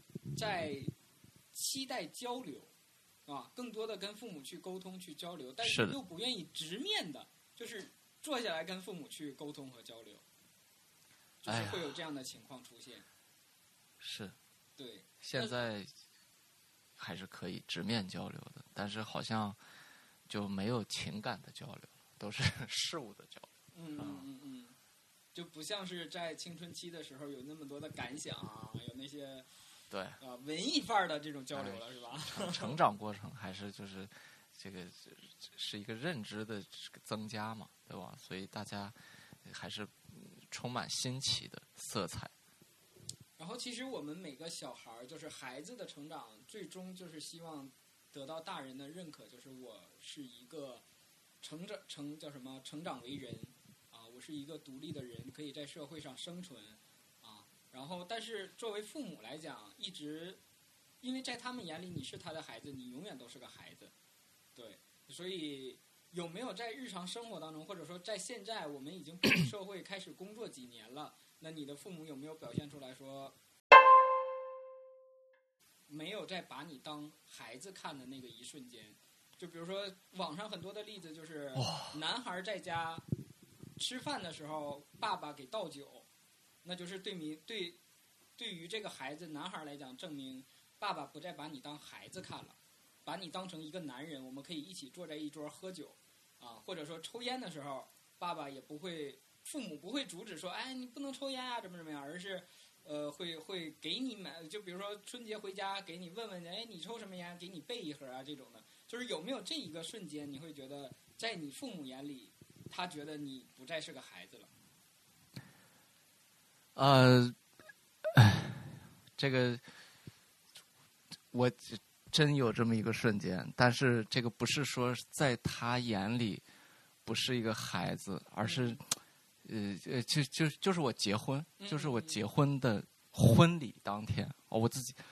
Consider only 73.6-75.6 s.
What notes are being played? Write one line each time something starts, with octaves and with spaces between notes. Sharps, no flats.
C5 A5 C6